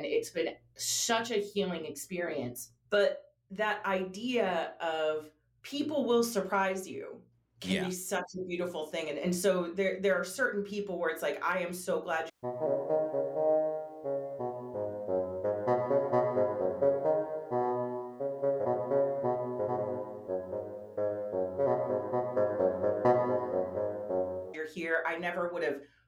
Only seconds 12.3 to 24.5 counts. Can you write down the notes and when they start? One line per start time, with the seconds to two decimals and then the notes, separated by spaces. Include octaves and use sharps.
12.43 B2
12.61 D#3
12.66 C#3
12.89 D#3
13.13 C#3
13.36 D#3
14.05 C#3
14.39 B2
14.74 G#2
15.08 F#2
15.44 G#2
15.67 B2
15.90 C#3
16.12 B2
16.36 G#2
16.59 F#2
16.82 C#3
17.04 D#3
17.51 B2
18.20 C#3
18.43 C#3
18.60 G#2
18.66 B2
18.90 C#3
19.24 B2
19.59 G#2
19.68 B2
19.78 G#2
20.28 F#2
20.52 G#2
20.97 G#2
21.32 F#2
21.58 C#3
21.67 B2
21.89 G#2
22.12 B2
22.36 G#2
22.59 F#2
22.82 G#2
23.05 B2
23.29 G#2
23.52 F#2
23.75 G#2
24.09 F#2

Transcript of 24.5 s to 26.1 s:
you're here. I never would have